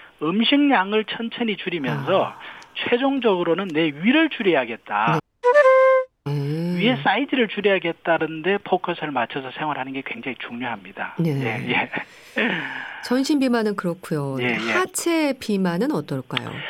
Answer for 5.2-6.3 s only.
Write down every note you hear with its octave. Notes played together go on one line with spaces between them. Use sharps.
B4
D5
C5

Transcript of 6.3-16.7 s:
네. 위의 사이즈를 줄여야겠다는데 포커스를 맞춰서 생활하는 게 굉장히 중요합니다. 네. 예, 예. 전신 비만은 그렇고요. 예, 예. 하체 비만은 어떨까요?